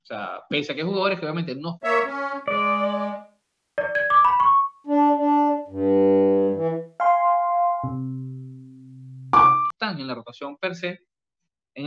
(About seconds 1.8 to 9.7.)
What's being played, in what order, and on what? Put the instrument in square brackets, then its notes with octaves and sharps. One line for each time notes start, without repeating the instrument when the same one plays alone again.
[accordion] A#3 C#5 E5
C#4
[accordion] G#3 [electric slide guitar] D5
[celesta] D5
G#6
D6
B5
C#6
[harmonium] D4
D4
G2
E3
[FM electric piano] F5 G#5 C6
C3
[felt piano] D6